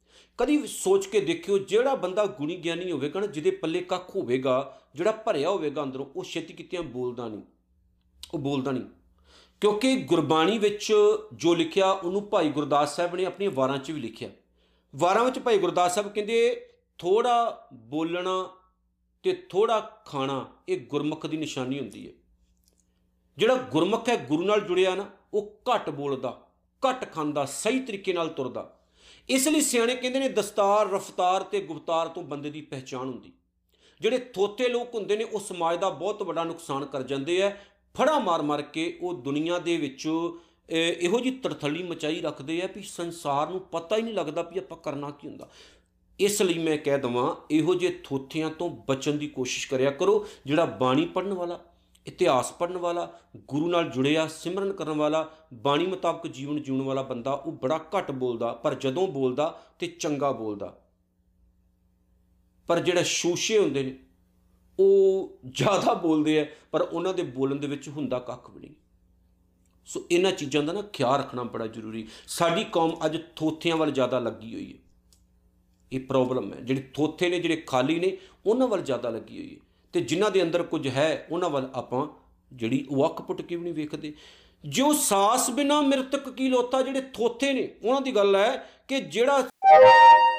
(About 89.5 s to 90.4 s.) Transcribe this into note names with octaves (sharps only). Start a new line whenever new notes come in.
G5
D#5
C5
A#5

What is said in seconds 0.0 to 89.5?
ਕਦੀ ਸੋਚ ਕੇ ਦੇਖਿਓ, ਜਿਹੜਾ ਬੰਦਾ ਗੁਣੀ ਗਿਆਨੀ ਹੋਵੇਗਾ ਨਾ, ਜਿਹਦੇ ਪੱਲੇ ਕੱਖ ਹੋਵੇਗਾ, ਜਿਹੜਾ ਭਰਿਆ ਹੋਵੇਗਾ ਅੰਦਰੋਂ, ਉਹ ਛੇਤੀ ਕਿਤਿਆਂ ਬੋਲਦਾ ਨਹੀਂ। ਉਹ ਬੋਲਦਾ ਨਹੀਂ। ਕਿਉਂਕਿ ਗੁਰਬਾਣੀ ਵਿੱਚ ਜੋ ਲਿਖਿਆ, ਉਹਨੂੰ ਭਾਈ ਗੁਰਦਾਸ ਸਾਹਿਬ ਨੇ ਆਪਣੀਆਂ ਵਾਰਾਂ 'ਚ ਵੀ ਲਿਖਿਆ। ਵਾਰਾਂ ਵਿੱਚ ਭਾਈ ਗੁਰਦਾਸ ਸਾਹਿਬ ਕਹਿੰਦੇ, ਥੋੜਾ ਬੋਲਣਾ ਤੇ ਥੋੜਾ ਖਾਣਾ, ਇਹ ਗੁਰਮੁਖ ਦੀ ਨਿਸ਼ਾਨੀ ਹੁੰਦੀ ਹੈ। ਜਿਹੜਾ ਗੁਰਮੁਖ ਹੈ, ਗੁਰੂ ਨਾਲ ਜੁੜਿਆ ਨਾ, ਉਹ ਘੱਟ ਬੋਲਦਾ, ਘੱਟ ਖਾਂਦਾ, ਸਹੀ ਤਰੀਕੇ ਨਾਲ ਤੁਰਦਾ। ਇਸ ਲਈ ਸਿਆਣੇ ਕਹਿੰਦੇ ਨੇ, ਦਸਤਾਰ, ਰਫਤਾਰ ਤੇ ਗੁਫਤਾਰ ਤੋਂ ਬੰਦੇ ਦੀ ਪਹਿਚਾਣ ਹੁੰਦੀ। ਜਿਹੜੇ ਥੋਤੇ ਲੋਕ ਹੁੰਦੇ ਨੇ, ਉਹ ਸਮਾਜ ਦਾ ਬਹੁਤ ਵੱਡਾ ਨੁਕਸਾਨ ਕਰ ਜਾਂਦੇ ਆ ਫੜਾ ਮਾਰ ਮਾਰ ਕੇ ਉਹ ਦੁਨੀਆ ਦੇ ਵਿੱਚ ਇਹੋ ਜੀ ਤਰਥਲੀ ਮਚਾਈ ਰੱਖਦੇ ਆ ਵੀ ਸੰਸਾਰ ਨੂੰ ਪਤਾ ਹੀ ਨਹੀਂ ਲੱਗਦਾ ਵੀ ਆਪਾਂ ਕਰਨਾ ਕੀ ਹੁੰਦਾ। ਇਸ ਲਈ ਮੈਂ ਕਹਿ ਦਵਾਂ, ਇਹੋ ਜਿਹੇ ਥੋਥਿਆਂ ਤੋਂ ਬਚਣ ਦੀ ਕੋਸ਼ਿਸ਼ ਕਰਿਆ ਕਰੋ, ਜਿਹੜਾ ਬਾਣੀ ਪੜਨ ਵਾਲਾ, ਇਤਿਹਾਸ ਪੜਨ ਵਾਲਾ, ਗੁਰੂ ਨਾਲ ਜੁੜਿਆ, ਸਿਮਰਨ ਕਰਨ ਵਾਲਾ, ਬਾਣੀ ਮੁਤਾਬਕ ਜੀਵਨ ਜਿਉਣ ਵਾਲਾ ਬੰਦਾ, ਉਹ ਬੜਾ ਘੱਟ ਬੋਲਦਾ, ਪਰ ਜਦੋਂ ਬੋਲਦਾ ਤੇ ਚੰਗਾ ਬੋਲਦਾ। ਪਰ ਜਿਹੜਾ ਸ਼ੋਸ਼ੇ ਹੁੰਦੇ ਨੇ ਉਹ ਜ਼ਿਆਦਾ ਬੋਲਦੇ ਆ, ਪਰ ਉਹਨਾਂ ਦੇ ਬੋਲਣ ਦੇ ਵਿੱਚ ਹੁੰਦਾ ਕੱਖ ਵੀ ਨਹੀਂ। ਸੋ ਇਹਨਾਂ ਚੀਜ਼ਾਂ ਦਾ ਨਾ ਖਿਆਲ ਰੱਖਣਾ ਬੜਾ ਜ਼ਰੂਰੀ। ਸਾਡੀ ਕੌਮ ਅੱਜ ਥੋਥਿਆਂ ਵੱਲ ਜ਼ਿਆਦਾ ਲੱਗੀ ਹੋਈ ਹੈ। ਇਹ ਪ੍ਰੋਬਲਮ ਹੈ। ਜਿਹੜੇ ਥੋਥੇ ਨੇ, ਜਿਹੜੇ ਖਾਲੀ ਨੇ, ਉਹਨਾਂ ਵੱਲ ਜ਼ਿਆਦਾ ਲੱਗੀ ਹੋਈ ਹੈ। ਤੇ ਜਿਨ੍ਹਾਂ ਦੇ ਅੰਦਰ ਕੁਝ ਹੈ, ਉਹਨਾਂ ਵੱਲ ਆਪਾਂ ਜਿਹੜੀ ਉਹ ਅੱਖ ਪੁੱਟ ਕੇ ਵੀ ਨਹੀਂ ਵੇਖਦੇ। ਜੋ ਸਾਸ ਬਿਨਾ ਮਰਤਕ ਕੀ ਲੋਤਾ, ਜਿਹੜੇ ਥੋਥੇ ਨੇ, ਉਹਨਾਂ ਦੀ ਗੱਲ ਹੈ ਕਿ ਜਿਹੜਾ